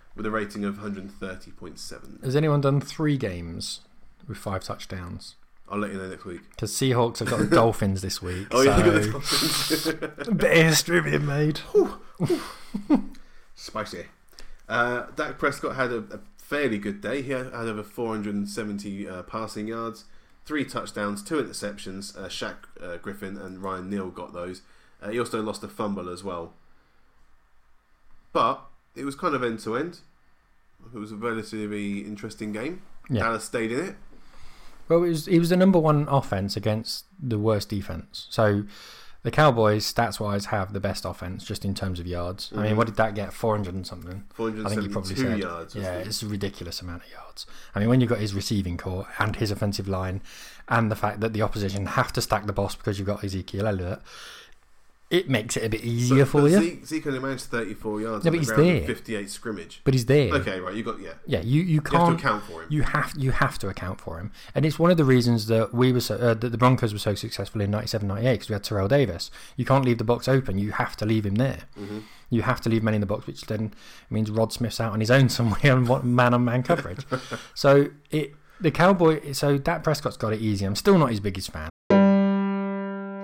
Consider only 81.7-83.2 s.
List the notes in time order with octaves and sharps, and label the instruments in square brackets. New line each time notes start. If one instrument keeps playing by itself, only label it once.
[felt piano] G3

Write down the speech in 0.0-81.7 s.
with a rating of 130.7? Has anyone done three games with five touchdowns? I'll let you know next week. Because Seahawks have got the Dolphins this week. Oh yeah, so the Dolphins. a bit of history being made. Spicy. Uh, Dak Prescott had a, a fairly good day. He had, had over 470 uh, passing yards, three touchdowns, two interceptions. Uh, Shaq uh, Griffin and Ryan Neal got those. Uh, he also lost a fumble as well. But it was kind of end to end. It was a relatively interesting game. Yeah. Dallas stayed in it. Well, it was, he was the number one offense against the worst defense. So the Cowboys, stats wise, have the best offense just in terms of yards. I mean, what did that get? 400 and something. I think you 472 probably said. yards. Yeah, it? it's a ridiculous amount of yards. I mean, when you've got his receiving corps and his offensive line, and the fact that the opposition have to stack the boss because you've got Ezekiel Elliott, it makes it a bit easier But- for but you. Zeke, Zeke only managed 34 yards on but he's there. 58 scrimmage. but he's there. Okay, right. You got yeah. Yeah, you, you You have to can't. account for him. You have you have to account for him, and it's one of the reasons that we were so, uh, that the Broncos were so successful in 97-98 because we had Terrell Davis. You can't leave the box open; you have to leave him there. hmm You have to leave men in the box, which then means Rod Smith's out on his own somewhere on man on man coverage. so it the Cowboy. So Dak Prescott's got it easy. I'm still not his biggest fan.